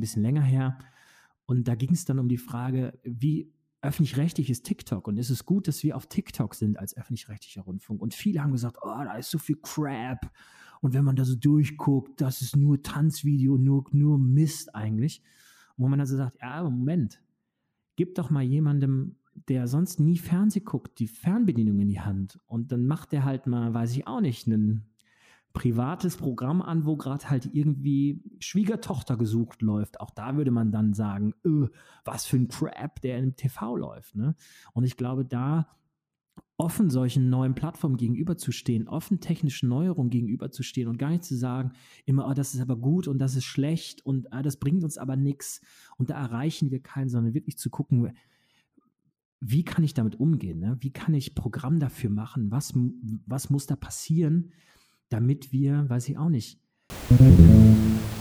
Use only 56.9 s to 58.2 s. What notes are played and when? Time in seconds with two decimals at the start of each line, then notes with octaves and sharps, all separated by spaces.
57.10 B2
57.20 C3
57.29 F2
57.39 E2
57.48 A2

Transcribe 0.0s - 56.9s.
bisschen länger her. Und da ging es dann um die Frage, wie öffentlich-rechtlich ist TikTok und ist es gut, dass wir auf TikTok sind als öffentlich-rechtlicher Rundfunk. Und viele haben gesagt, oh, da ist so viel Crap. Und wenn man da so durchguckt, das ist nur Tanzvideo, nur, nur Mist eigentlich. Und wo man also sagt, ja, Moment, gib doch mal jemandem, der sonst nie Fernseh guckt, die Fernbedienung in die Hand. Und dann macht der halt mal, weiß ich auch nicht, einen privates Programm an, wo gerade halt irgendwie Schwiegertochter gesucht läuft. Auch da würde man dann sagen, öh, was für ein Crap, der im TV läuft. Ne? Und ich glaube, da offen solchen neuen Plattformen gegenüberzustehen, offen technischen Neuerungen gegenüberzustehen und gar nicht zu sagen, immer, oh, das ist aber gut und das ist schlecht und ah, das bringt uns aber nichts und da erreichen wir keinen, sondern wirklich zu gucken, wie kann ich damit umgehen? Ne? Wie kann ich Programm dafür machen? Was, was muss da passieren, damit wir, weiß ich auch nicht,